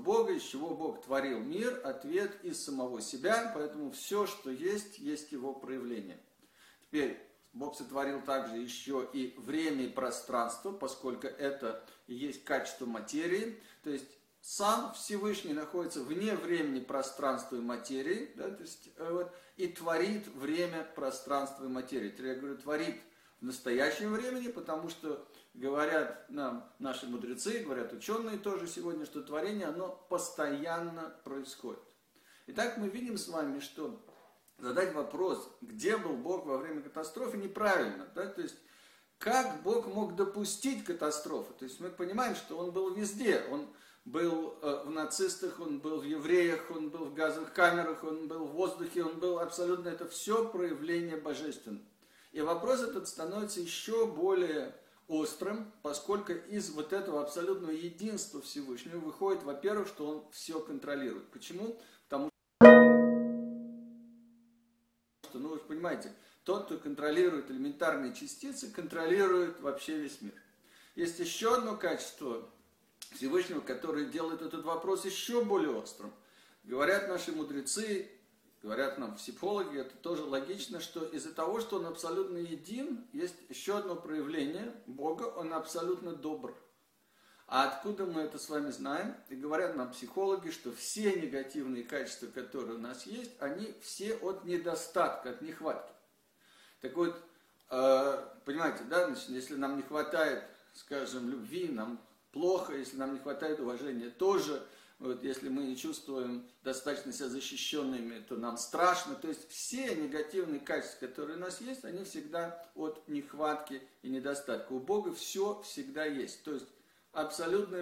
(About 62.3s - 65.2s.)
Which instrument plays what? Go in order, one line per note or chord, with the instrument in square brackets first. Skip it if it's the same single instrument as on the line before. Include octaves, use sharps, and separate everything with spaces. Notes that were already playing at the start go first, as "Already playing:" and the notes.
[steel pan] A#3 B4 D#5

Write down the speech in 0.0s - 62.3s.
Бога, из чего Бог творил мир, ответ из самого себя, поэтому все, что есть, есть его проявление. Теперь Бог сотворил также еще и время и пространство, поскольку это и есть качество материи. То есть сам Всевышний находится вне времени, пространства и материи, да, то есть, э, вот, и творит время, пространство и материи. Я говорю, творит в настоящем времени, потому что говорят нам наши мудрецы, говорят ученые тоже сегодня, что творение, оно постоянно происходит. Итак, мы видим с вами, что задать вопрос, где был Бог во время катастрофы, неправильно. Да? То есть как Бог мог допустить катастрофу? То есть мы понимаем, что Он был везде. Он был э, в нацистах, он был в евреях, он был в газовых камерах, он был в воздухе, он был абсолютно, это все проявление божественного. И вопрос этот становится еще более острым, поскольку из вот этого абсолютного единства Всевышнего выходит, во-первых, что он все контролирует. Почему? Потому